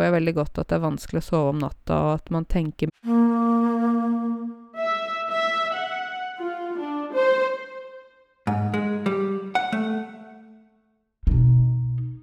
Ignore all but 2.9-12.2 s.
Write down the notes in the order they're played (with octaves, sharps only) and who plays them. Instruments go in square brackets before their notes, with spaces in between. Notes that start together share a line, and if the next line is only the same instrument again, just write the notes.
[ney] A#3
[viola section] E5
E5
F#5
F4
D4
C5
[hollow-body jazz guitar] G#2
G#3
G3
F#5
A3
[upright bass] B2 D#4